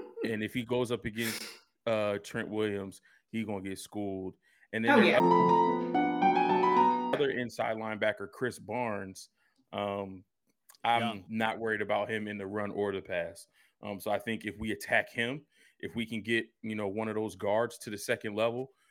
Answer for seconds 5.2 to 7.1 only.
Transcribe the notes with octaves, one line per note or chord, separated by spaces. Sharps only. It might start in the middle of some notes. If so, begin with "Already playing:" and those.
Already playing: F3 A3 C4 A#5
B5
F3
A#5
B3
D4 F#5
F#3 G5
G#5
F#3 A5
B5
B3 A#5